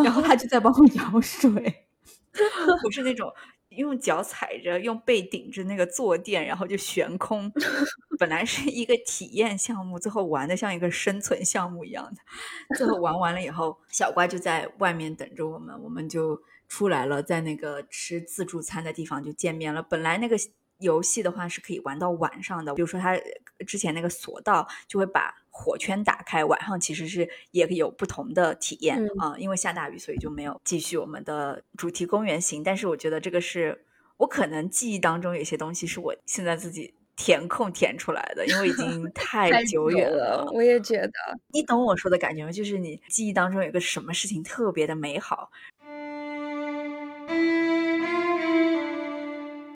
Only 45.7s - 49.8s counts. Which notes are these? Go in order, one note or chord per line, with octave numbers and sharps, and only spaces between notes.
D4
E4
F4
E4
D4